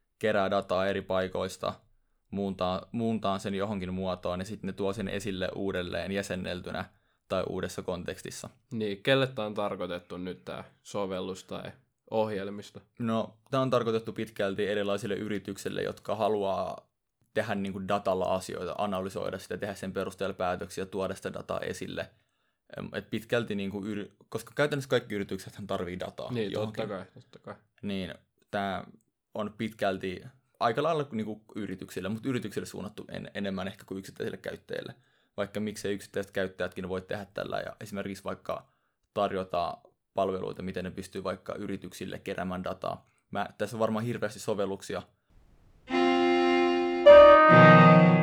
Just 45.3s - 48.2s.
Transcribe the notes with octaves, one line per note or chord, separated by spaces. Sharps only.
C4 F4
D#4 D5
B2 D#3 F3 F#3